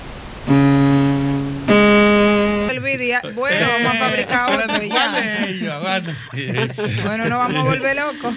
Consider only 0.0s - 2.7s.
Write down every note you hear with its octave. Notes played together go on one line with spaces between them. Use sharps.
C#3
G#3